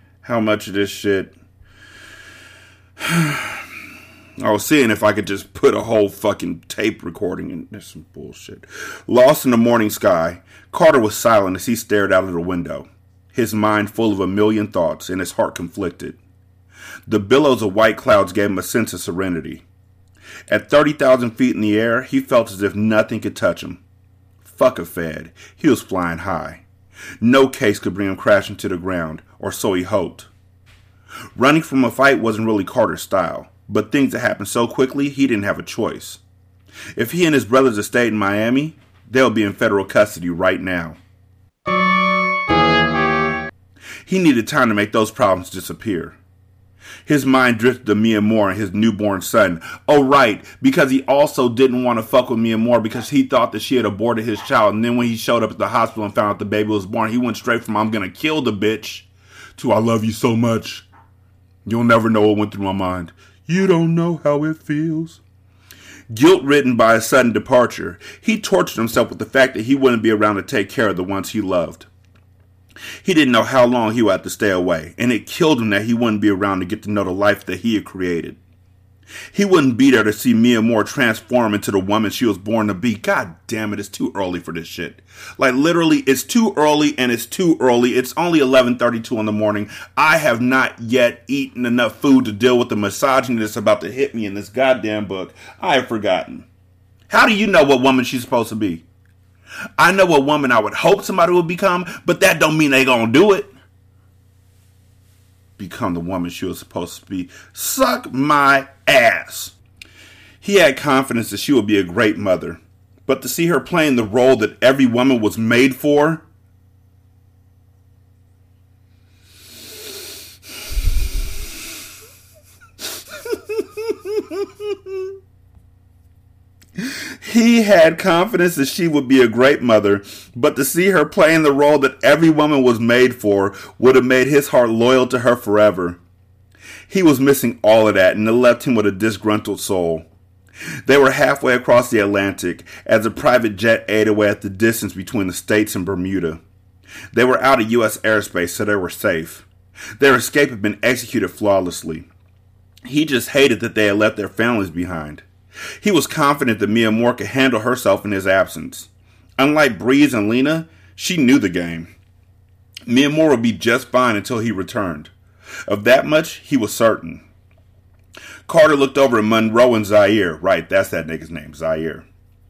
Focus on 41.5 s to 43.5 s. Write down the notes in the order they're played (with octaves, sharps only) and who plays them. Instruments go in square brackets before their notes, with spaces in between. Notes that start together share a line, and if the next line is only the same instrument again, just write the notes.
[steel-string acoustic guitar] F#3 [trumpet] D5 [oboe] C#6
[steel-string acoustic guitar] D#2 E3 [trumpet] G#4
[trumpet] G4 [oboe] C#5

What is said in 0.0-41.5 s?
how much of this shit. I was seeing if I could just put a whole fucking tape recording in. There's some bullshit. Lost in the morning sky, Carter was silent as he stared out of the window, his mind full of a million thoughts and his heart conflicted. The billows of white clouds gave him a sense of serenity. At 30,000 feet in the air, he felt as if nothing could touch him. Fuck a fad. He was flying high. No case could bring him crashing to the ground, or so he hoped. Running from a fight wasn't really Carter's style, but things had happened so quickly he didn't have a choice. If he and his brothers had stayed in Miami, they'll be in federal custody right now.